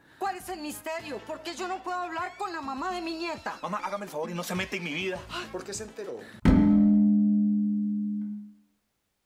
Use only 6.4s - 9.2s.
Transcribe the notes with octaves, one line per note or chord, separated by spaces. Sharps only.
G#3 D4